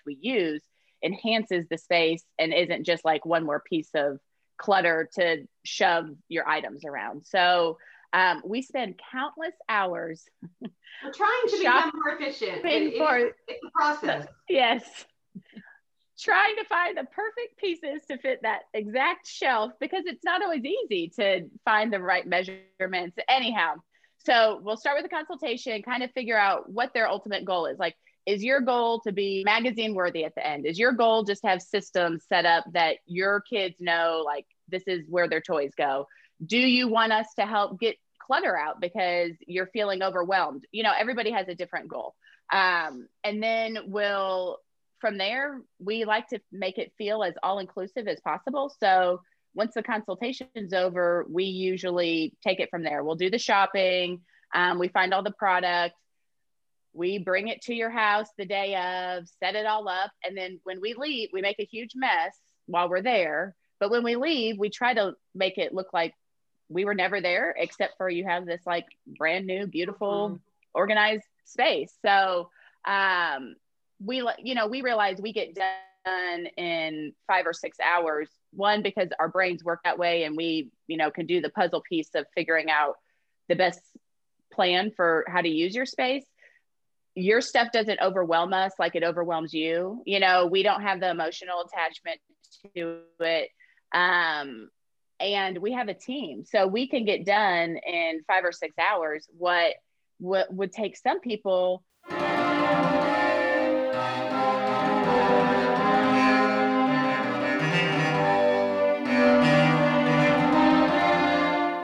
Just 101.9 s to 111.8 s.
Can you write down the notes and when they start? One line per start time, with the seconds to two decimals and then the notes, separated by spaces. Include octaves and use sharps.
102.10 G#2 D4 F4
102.19 G2
102.28 G#2
102.38 B2
102.47 G#2
102.59 G2
102.72 F2
102.83 F2 D4 F4
103.01 G#2
103.57 C4 D#4
103.93 B2
104.29 C3 G#3 C4
104.67 B2
104.79 G2
104.85 G#2
105.03 F2 G3 B3
105.28 G2
105.40 F2
105.76 F2 G#3 C4
105.85 G2
105.94 G#2
106.03 B2
106.12 C3
106.49 G#3 C4
106.86 D3
107.04 C3
107.22 B2 B3 D4
107.40 C3
107.59 D#3 G3 B3
107.71 F3
107.83 D#3
107.92 D3
107.96 D#3
108.15 G2
108.69 B3 D4
109.05 C3 B3 D4
109.42 D#3
109.78 B3 D4
110.06 D#3
110.16 D3
110.27 F2
110.40 F2
110.52 G2 C4 D#4
110.71 F2
110.88 G2 D4 F4
111.01 G2
111.12 F2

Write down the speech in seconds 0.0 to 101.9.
we use enhances the space and isn't just like one more piece of clutter to shove your items around. So um, we spend countless hours. We're trying to become more efficient. it for- is- it's a process. Yes. Trying to find the perfect pieces to fit that exact shelf because it's not always easy to find the right measurements. Anyhow, so we'll start with a consultation, kind of figure out what their ultimate goal is. Like, is your goal to be magazine worthy at the end? Is your goal just to have systems set up that your kids know, like, this is where their toys go? Do you want us to help get clutter out because you're feeling overwhelmed? You know, everybody has a different goal. Um, and then we'll, from there, we like to make it feel as all inclusive as possible. So once the consultation's over, we usually take it from there. We'll do the shopping, um, we find all the product, we bring it to your house the day of, set it all up. And then when we leave, we make a huge mess while we're there. But when we leave, we try to make it look like we were never there, except for you have this like brand new, beautiful, organized space. So, um, we, you know, we realize we get done in five or six hours. One, because our brains work that way and we, you know, can do the puzzle piece of figuring out the best plan for how to use your space your stuff doesn't overwhelm us like it overwhelms you. You know, we don't have the emotional attachment to it. Um, and we have a team. So we can get done in five or six hours what what would take some people